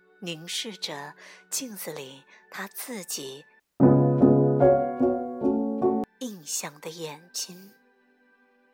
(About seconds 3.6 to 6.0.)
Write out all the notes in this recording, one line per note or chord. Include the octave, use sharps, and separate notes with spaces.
C#3 G#3 B3 F4
C#3 G#3 B3 F4
B3 F#4 C#5 F5
B3 F#4 C#5 F5
A3 C#4 F#4
A3 C#4 F#4